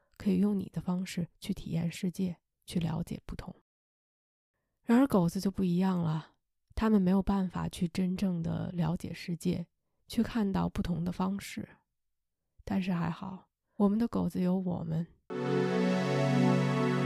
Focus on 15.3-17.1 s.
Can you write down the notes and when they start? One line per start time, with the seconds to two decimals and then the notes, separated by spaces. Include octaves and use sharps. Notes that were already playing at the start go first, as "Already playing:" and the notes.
Already playing: C#3 F#3 B3 F#4 A4
15.64 C#5 E5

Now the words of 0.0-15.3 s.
可以用你的方式去体验世界，去了解不同。然而狗子就不一样了，他们没有办法去真正的了解世界，去看到不同的方式。但是还好，我们的狗子有我们，